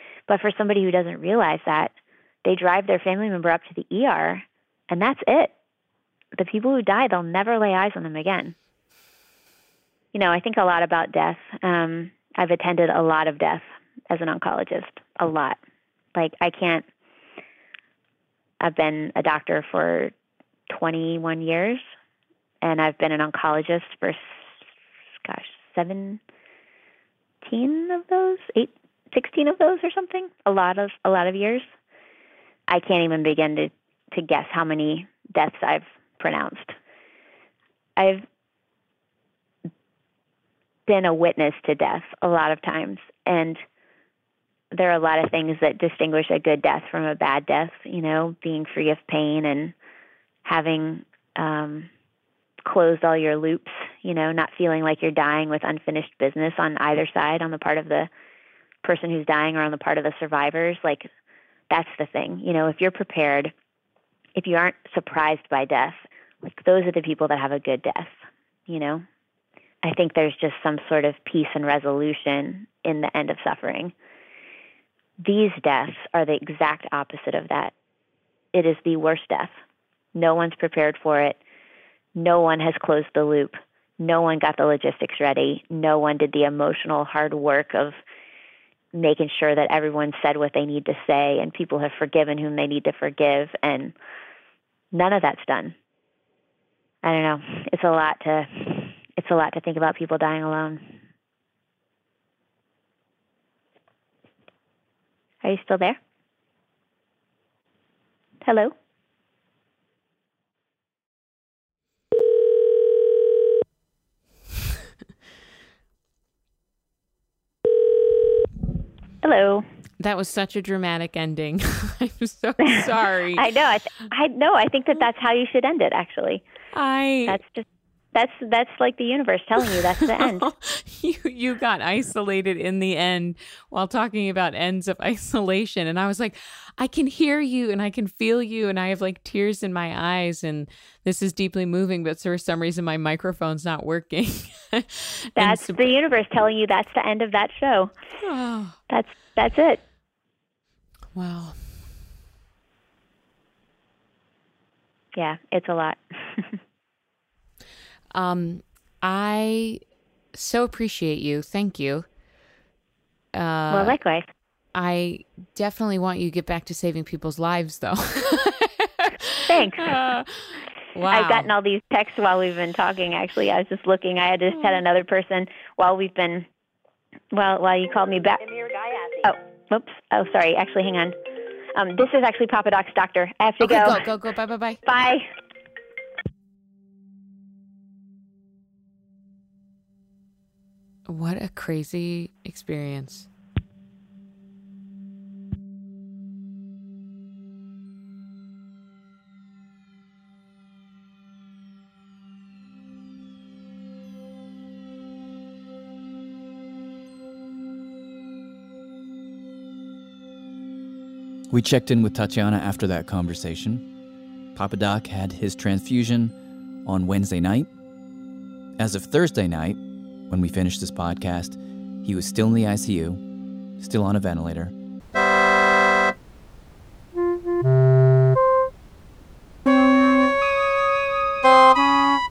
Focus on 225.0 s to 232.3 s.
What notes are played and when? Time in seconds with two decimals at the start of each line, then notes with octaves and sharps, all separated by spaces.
225.15 G3 B3 C5 E5
227.15 F4
227.43 F4
227.63 C3
228.36 C5
229.66 C4 C#5
230.42 D#6
231.44 C4 C5 C6
231.75 C#4 B5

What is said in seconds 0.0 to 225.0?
But for somebody who doesn't realize that, they drive their family member up to the ER and that's it. The people who die, they'll never lay eyes on them again. You know, I think a lot about death. Um, I've attended a lot of death as an oncologist, a lot. Like, I can't, I've been a doctor for 21 years, and I've been an oncologist for, gosh, 17 of those, eight, 16 of those or something. A lot of, a lot of years. I can't even begin to, to guess how many deaths I've pronounced. I've been a witness to death a lot of times, and there are a lot of things that distinguish a good death from a bad death. You know, being free of pain and having um, closed all your loops. You know, not feeling like you're dying with unfinished business on either side, on the part of the person who's dying or on the part of the survivors. Like, that's the thing. You know, if you're prepared if you aren't surprised by death, like those are the people that have a good death, you know? I think there's just some sort of peace and resolution in the end of suffering. These deaths are the exact opposite of that. It is the worst death. No one's prepared for it. No one has closed the loop. No one got the logistics ready. No one did the emotional hard work of making sure that everyone said what they need to say and people have forgiven whom they need to forgive and none of that's done. I don't know. It's a lot to it's a lot to think about people dying alone. Are you still there? Hello? Hello. That was such a dramatic ending. I'm so sorry. I know. I, th- I know. I think that that's how you should end it. Actually, I. That's just that's that's like the universe telling you that's the end. you you got isolated in the end while talking about ends of isolation, and I was like, I can hear you and I can feel you, and I have like tears in my eyes, and this is deeply moving. But for some reason, my microphone's not working. that's so- the universe telling you that's the end of that show. Oh. That's that's it. Wow. Yeah, it's a lot. Um, I so appreciate you. Thank you. Uh, well, likewise. I definitely want you to get back to saving people's lives, though. Thanks. Uh, wow. I've gotten all these texts while we've been talking. Actually, I was just looking. I had just had another person while we've been, well, while you called me back. Oh, Oops. Oh, sorry. Actually, hang on. Um, this is actually Papa Doc's doctor. I have to okay, go. Go, go, go. Bye, bye, bye. Bye. What a crazy experience. We checked in with Tatiana after that conversation. Papa Doc had his transfusion on Wednesday night. As of Thursday night, when we finished this podcast, he was still in the ICU, still on a ventilator,